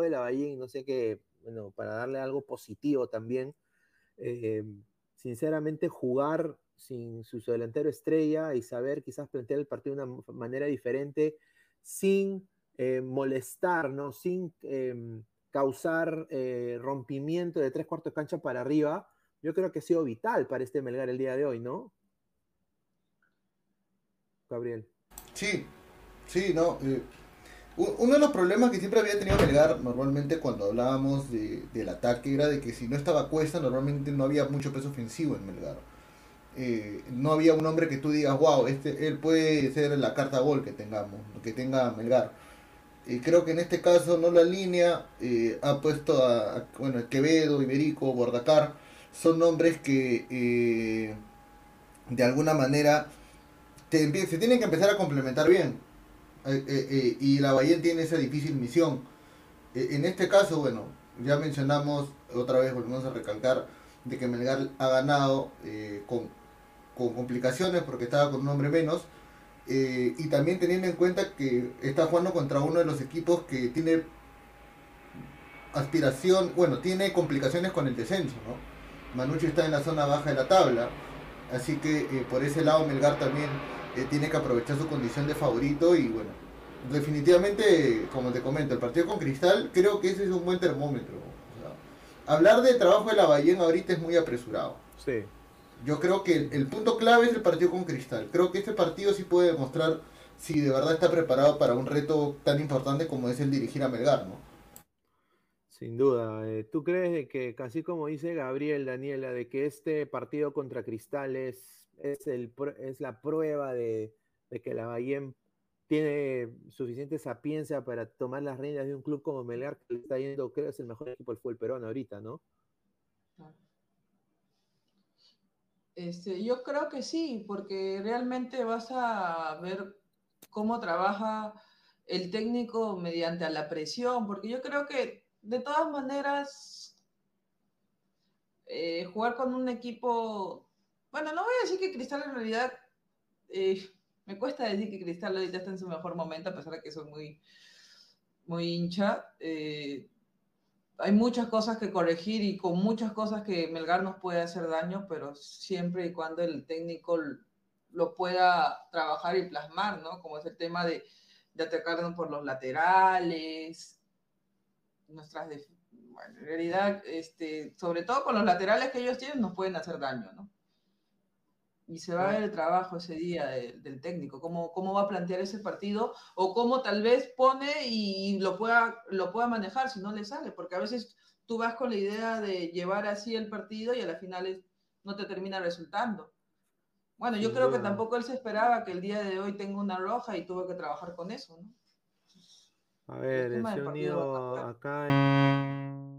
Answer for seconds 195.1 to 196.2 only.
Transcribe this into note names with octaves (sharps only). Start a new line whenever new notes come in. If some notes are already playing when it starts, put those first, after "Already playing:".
Already playing: C#3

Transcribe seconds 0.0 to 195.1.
de la Bahía, no sé qué, bueno, para darle algo positivo también, eh, sinceramente jugar sin su delantero estrella y saber quizás plantear el partido de una manera diferente, sin eh, molestar, ¿no? Sin... Em, causar eh, rompimiento de tres cuartos de cancha para arriba, yo creo que ha sido vital para este Melgar el día de hoy, ¿no? Gabriel. Sí, sí, no. Eh, uno de los problemas que siempre había tenido Melgar normalmente cuando hablábamos del ataque era de que si no estaba Cuesta, normalmente no había mucho peso ofensivo en Melgar. Eh, no había un hombre que tú digas, wow, este, él puede ser la carta gol que tengamos, que tenga Melgar creo que en este caso no la línea eh, ha puesto a, bueno, Quevedo, Iberico, Bordacar, son nombres que eh, de alguna manera se tienen que empezar a complementar bien. Eh, y la Bahía tiene esa difícil misión. en este caso, bueno, ya mencionamos, otra vez volvemos a recalcar, de que Melgar ha ganado con, con complicaciones porque estaba con un hombre menos eh, y también teniendo en cuenta que está jugando contra uno de los equipos que tiene aspiración, bueno, tiene complicaciones con el descenso, ¿no? Está en la zona baja de la tabla, así que eh, por ese lado Melgar también eh, tiene que aprovechar su condición de favorito y bueno, definitivamente, como te comento, el partido con Cristal creo que ese es un buen termómetro. hablar de trabajo de la Ballena ahorita es muy apresurado. Sí. Yo creo que el, punto clave es el partido con Cristal. Creo que este partido sí puede demostrar si de verdad está preparado para un reto tan importante como es el dirigir a Melgar, ¿no? Sin duda. Eh, ¿Tú crees que, casi como dice Gabriel, Daniela, de que este partido contra Cristal es, el, es la prueba de, que la Bayern tiene suficiente sapiencia para tomar las riendas de un club como Melgar, que le está yendo, creo, es el mejor equipo del fútbol peruano ahorita, ¿no? Este, yo creo que sí, porque realmente vas a ver cómo trabaja el técnico mediante la presión, porque yo creo que de todas maneras eh, jugar con un equipo, bueno, no voy a decir que Cristal en realidad, eh, me cuesta decir que Cristal ahorita está en su mejor momento, a pesar de que soy muy, muy hincha. Eh, hay muchas cosas que corregir y con muchas cosas que Melgar nos puede hacer daño, pero siempre y cuando el técnico lo pueda trabajar y plasmar, ¿no? Como es el tema de, de atacarnos por los laterales, nuestras... Bueno, en realidad, este, sobre todo con los laterales que ellos tienen, nos pueden hacer daño, ¿no? Y se va a ver el trabajo ese día del técnico, cómo, cómo va a plantear ese partido o cómo tal vez pone y lo pueda, lo pueda manejar si no le sale, porque a veces tú vas con la idea de llevar así el partido y a la final no te termina resultando. Bueno, yo creo que tampoco él se esperaba que el día de hoy tenga una roja y tuvo que trabajar con eso, ¿no? A ver, se unido acá